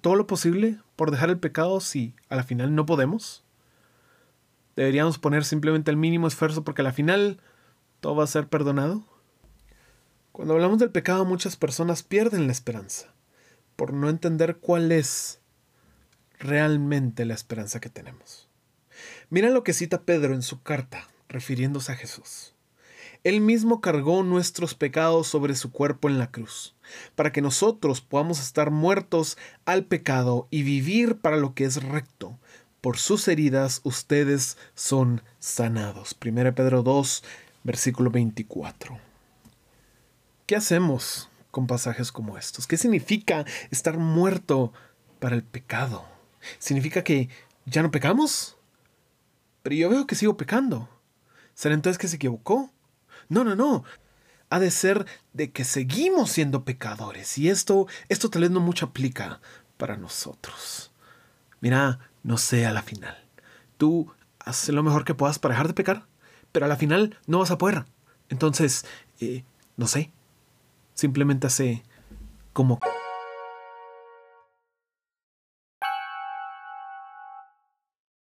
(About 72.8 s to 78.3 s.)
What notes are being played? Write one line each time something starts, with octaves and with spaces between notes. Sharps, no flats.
A#4 C#5 F#5 C#6
G5 G#5 C#6 E6 F#6